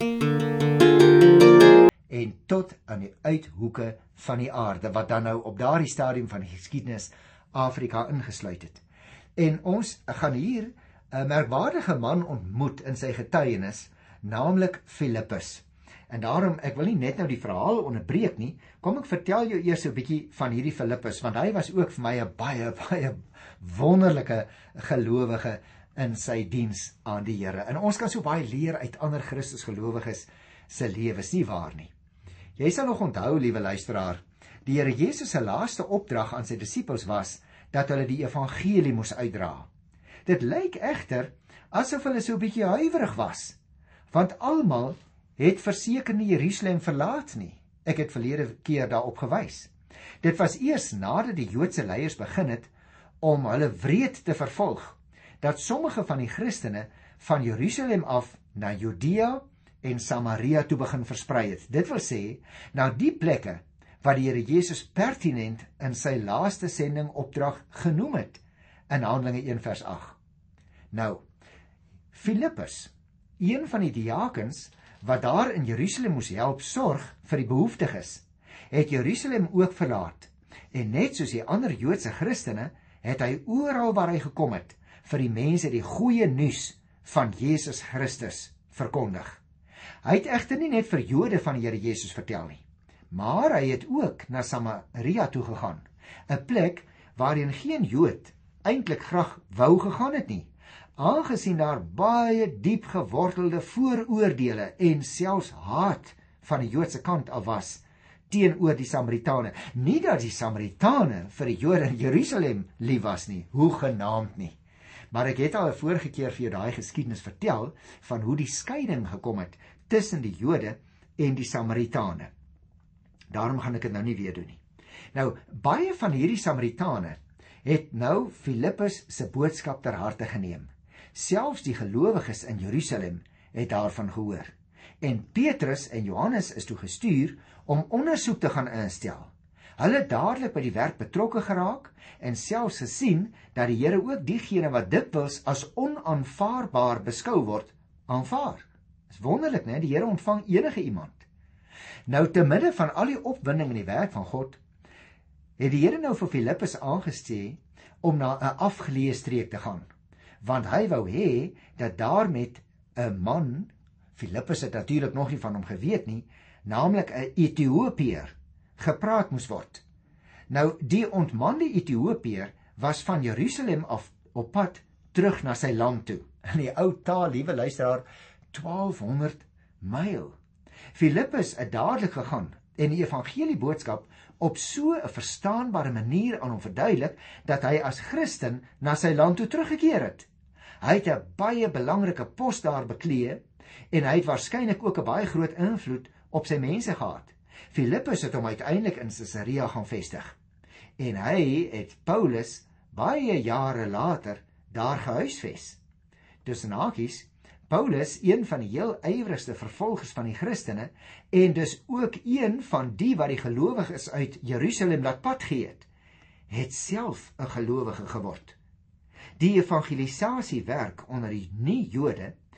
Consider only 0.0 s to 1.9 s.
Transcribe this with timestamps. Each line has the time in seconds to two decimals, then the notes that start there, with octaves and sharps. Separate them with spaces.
0.01 A#3
0.21 D3
0.40 D3
0.60 D3
0.80 D3 F4 G#4
0.99 D3 G4 A#4
1.21 F3
1.40 A#3 A#4 D5
1.60 G#3 G#4 C5